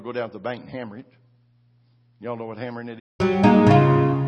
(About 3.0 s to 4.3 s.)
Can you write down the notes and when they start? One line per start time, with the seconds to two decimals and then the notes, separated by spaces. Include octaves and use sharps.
3.20 F#3 G3
3.43 G#3 A#3 D#4
3.67 C#3 F4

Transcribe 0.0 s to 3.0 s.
to go down to the bank and hammer it. Y'all know what hammering it